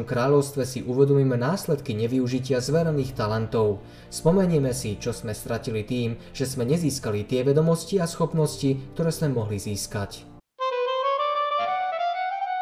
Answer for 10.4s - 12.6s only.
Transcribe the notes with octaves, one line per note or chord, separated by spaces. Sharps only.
C5
B4
C5
C#5
D5
D5
D5
F5
F#5
E5
F5
F#5
G5
G5
F#5